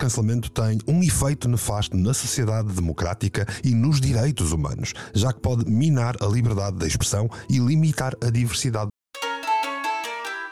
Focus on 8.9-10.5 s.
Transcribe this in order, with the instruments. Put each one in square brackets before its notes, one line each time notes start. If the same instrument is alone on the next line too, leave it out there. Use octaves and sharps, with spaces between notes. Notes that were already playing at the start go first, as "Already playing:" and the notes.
[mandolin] C#5
C#4 A#4
E4 A4
C#4 C#5
E4 A4
A#3 D5
E4 G4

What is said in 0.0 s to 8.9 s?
cancelamento tem um efeito nefasto na sociedade democrática e nos direitos humanos, já que pode minar a liberdade de expressão e limitar a diversidade